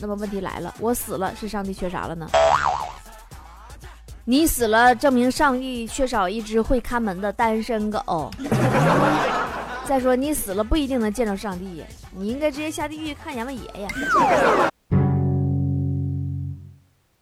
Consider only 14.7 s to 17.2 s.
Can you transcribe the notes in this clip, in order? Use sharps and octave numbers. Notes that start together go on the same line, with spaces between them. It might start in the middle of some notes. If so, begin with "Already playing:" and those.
F#2 C#3 F#3 G3